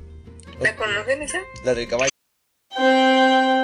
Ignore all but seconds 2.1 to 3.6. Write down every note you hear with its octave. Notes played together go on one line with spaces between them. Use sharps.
C4 G5